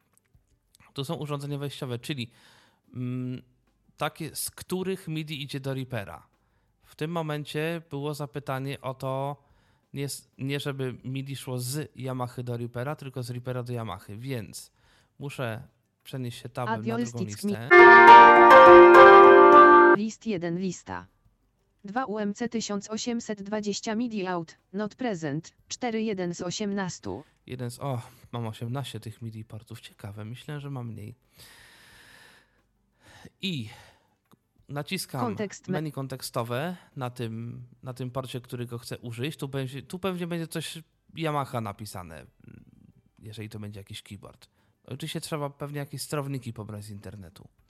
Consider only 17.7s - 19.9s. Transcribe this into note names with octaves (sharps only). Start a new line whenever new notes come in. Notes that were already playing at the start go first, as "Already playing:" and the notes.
Already playing: F4 G4 F5
A#3
D4 A#4 A#5
F4
C5 C6
F4
G3 C5 C6
D4
D4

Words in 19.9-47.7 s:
list 1 lista. 2 UMC 1820 MIDI out, not present, 4 1 z 18. Jeden z. O, mam 18 tych MIDI portów. Ciekawe, myślę, że mam mniej. I naciskam Kontekst me- menu kontekstowe na tym, na tym porcie, którego chcę użyć. Tu, będzie, tu pewnie będzie coś Yamaha napisane, jeżeli to będzie jakiś keyboard. Oczywiście trzeba pewnie jakieś sterowniki pobrać z internetu.